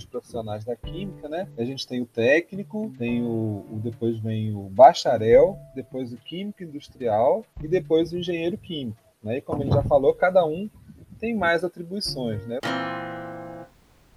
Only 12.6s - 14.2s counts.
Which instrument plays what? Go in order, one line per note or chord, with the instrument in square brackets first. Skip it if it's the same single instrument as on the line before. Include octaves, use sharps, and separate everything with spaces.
[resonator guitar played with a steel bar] A#2 E3 C4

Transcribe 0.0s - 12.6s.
profissionais da química, né? A gente tem o técnico, tem o, o, depois vem o bacharel, depois o químico industrial e depois o engenheiro químico. Né? E como ele já falou, cada um tem mais atribuições, né?